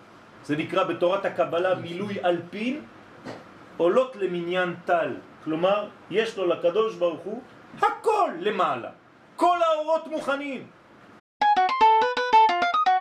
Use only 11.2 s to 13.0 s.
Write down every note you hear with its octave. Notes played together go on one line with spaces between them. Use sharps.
G#5
F#4
C6
A4
B4
B4
A4
F4
F5
D#6
F#4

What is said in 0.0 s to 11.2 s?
זה נקרא בתורת הקבלה מילוי אלפין עולות למניין טל, כלומר יש לו לקדוש ברוך הוא הכל למעלה, כל האורות מוכנים.